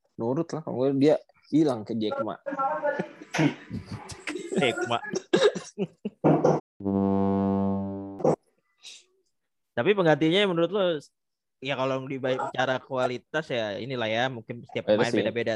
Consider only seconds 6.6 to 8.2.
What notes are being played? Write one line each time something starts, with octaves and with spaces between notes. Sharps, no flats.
G2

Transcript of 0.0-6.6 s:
nurut lah. Kalau dia hilang ke Jack Ma. Hikmah.